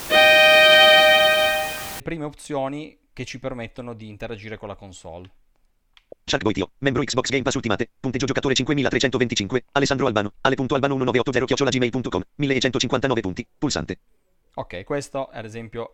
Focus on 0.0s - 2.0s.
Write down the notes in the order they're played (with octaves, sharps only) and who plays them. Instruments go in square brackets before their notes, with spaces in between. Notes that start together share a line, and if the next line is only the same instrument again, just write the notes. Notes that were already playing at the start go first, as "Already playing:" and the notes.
[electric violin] D#5 G5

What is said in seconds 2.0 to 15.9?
prime opzioni che ci permettono di interagire con la console. Sharkboy membro Xbox Game Pass Ultimate, punteggio giocatore 5325, Alessandro Albano, ale.albano1980-gmail.com, 1159 punti, pulsante. Ok, questo ad esempio